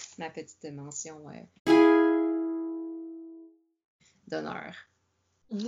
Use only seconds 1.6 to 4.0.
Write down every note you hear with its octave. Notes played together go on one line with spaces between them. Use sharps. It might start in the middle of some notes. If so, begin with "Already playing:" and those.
E4 G#4 F5 G#5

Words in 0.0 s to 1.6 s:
ma petite mention euh,